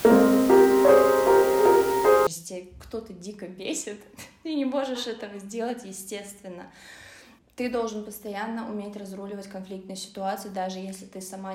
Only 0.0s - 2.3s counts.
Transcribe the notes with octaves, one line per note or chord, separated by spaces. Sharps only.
A#3
G#3 C4
G4 A#4
C#5
G#4 C5
G4 A#4
G#4
G4 A#4
G#4 C5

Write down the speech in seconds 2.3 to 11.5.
если кто-то дико бесит, ты не можешь этого сделать, естественно. Ты должен постоянно уметь разруливать конфликтные ситуации, даже если ты сама